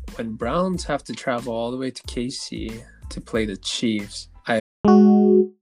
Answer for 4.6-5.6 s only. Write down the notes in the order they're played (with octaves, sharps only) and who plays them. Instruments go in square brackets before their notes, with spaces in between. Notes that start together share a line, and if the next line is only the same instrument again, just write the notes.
[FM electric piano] G#3 F#4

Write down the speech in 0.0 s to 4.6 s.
when Browns have to travel all the way to KC to play the Chiefs, I